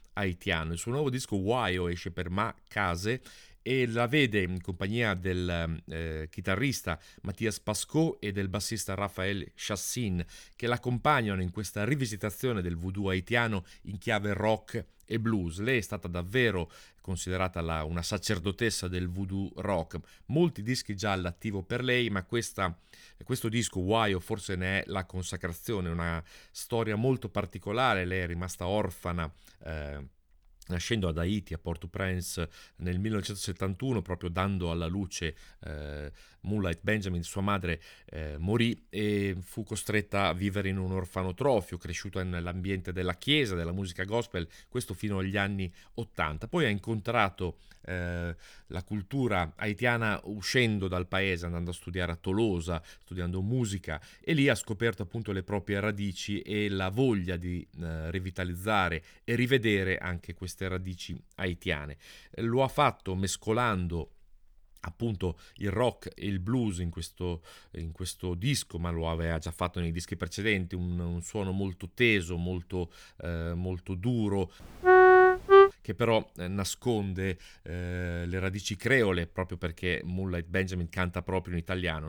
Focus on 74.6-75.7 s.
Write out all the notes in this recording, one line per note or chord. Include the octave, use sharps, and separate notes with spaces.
F#4
G4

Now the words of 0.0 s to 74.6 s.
haitiano. Il suo nuovo disco Waio esce per Ma Case e la vede in compagnia del eh, chitarrista Mattias Pascot e del bassista Raphael Chassin che l'accompagnano in questa rivisitazione del voodoo haitiano in chiave rock e blues. Lei è stata davvero considerata la, una sacerdotessa del voodoo rock. Molti dischi già all'attivo per lei, ma questa, questo disco, Why, forse ne è la consacrazione, una storia molto particolare. Lei è rimasta orfana. Eh, nascendo ad Haiti, a Port-au-Prince nel 1971, proprio dando alla luce eh, Moonlight Benjamin, sua madre eh, morì e fu costretta a vivere in un orfanotrofio, cresciuta nell'ambiente della chiesa, della musica gospel, questo fino agli anni 80. Poi ha incontrato eh, la cultura haitiana uscendo dal paese, andando a studiare a Tolosa, studiando musica e lì ha scoperto appunto le proprie radici e la voglia di eh, rivitalizzare e rivedere anche queste radici haitiane. Lo ha fatto mescolando appunto il rock e il blues in questo, in questo, disco, ma lo aveva già fatto nei dischi precedenti, un, un suono molto teso, molto, eh, molto duro,